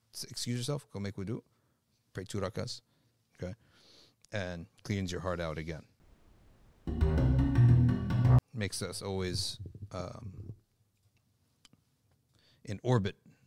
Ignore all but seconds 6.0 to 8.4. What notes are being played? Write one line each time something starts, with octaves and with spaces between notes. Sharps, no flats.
D#2
D#2
C2
C#4
A#2
E2
G3
A#1
B1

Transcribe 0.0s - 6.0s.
Excuse yourself, go make wudu, pray two rakas, okay, and cleans your heart out again.